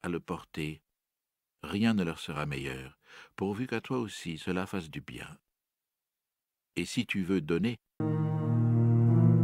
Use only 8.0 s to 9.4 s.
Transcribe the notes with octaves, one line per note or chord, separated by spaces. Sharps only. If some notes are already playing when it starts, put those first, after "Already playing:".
Already playing: A2 D#3
A#2
E3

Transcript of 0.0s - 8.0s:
à le porter. Rien ne leur sera meilleur, pourvu qu'à toi aussi cela fasse du bien. Et si tu veux donner,